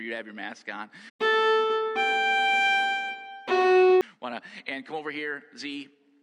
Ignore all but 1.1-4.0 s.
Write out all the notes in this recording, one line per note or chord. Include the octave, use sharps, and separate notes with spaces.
A4
G5
F#4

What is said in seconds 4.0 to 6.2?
Wanna, and come over here, Z.